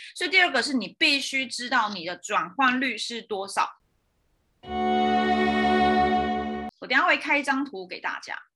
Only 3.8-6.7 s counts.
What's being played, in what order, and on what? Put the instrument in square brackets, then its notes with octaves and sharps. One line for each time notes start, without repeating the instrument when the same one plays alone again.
[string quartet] D2 F#4